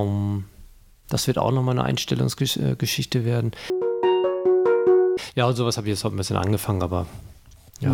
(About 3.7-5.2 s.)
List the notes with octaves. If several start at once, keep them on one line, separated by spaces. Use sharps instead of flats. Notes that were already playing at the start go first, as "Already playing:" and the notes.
Already playing: F#4
A#4
F#4 A#5
C#5
F#4
A#4
F#4